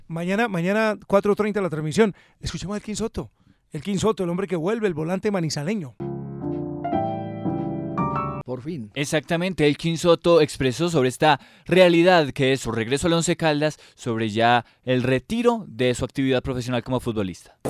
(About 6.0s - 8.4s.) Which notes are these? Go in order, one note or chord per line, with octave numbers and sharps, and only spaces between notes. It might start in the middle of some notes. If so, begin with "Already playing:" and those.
Already playing: C#2 C#3 F3
F2 D3 F3
F5
A2 E3 G3 E5 G5
C#2 C#3 E3 G3
D2 C#3 G3 A#5 D6
C#6 E6